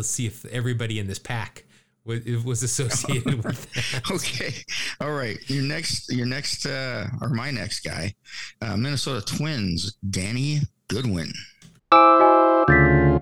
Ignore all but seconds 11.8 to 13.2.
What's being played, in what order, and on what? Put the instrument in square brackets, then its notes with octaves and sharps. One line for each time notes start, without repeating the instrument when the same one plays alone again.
[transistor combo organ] E4 C5 [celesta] G#5 D7 [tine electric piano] D6 E6
[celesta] F#4 D#5 G#5
[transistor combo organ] D2 C#3 F4 [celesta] G6 A6 B6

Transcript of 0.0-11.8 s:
Let's see if everybody in this pack was, was associated with that. Okay. All right. Your next. Your next. Uh, or my next guy. Uh, Minnesota Twins. Danny Goodwin.